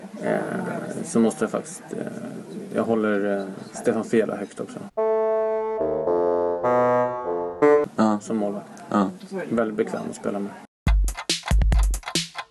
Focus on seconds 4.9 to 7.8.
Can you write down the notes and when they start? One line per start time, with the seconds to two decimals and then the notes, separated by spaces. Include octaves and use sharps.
4.98 A3
5.79 D#2
6.06 F2
6.64 B2
7.25 F2
7.62 D3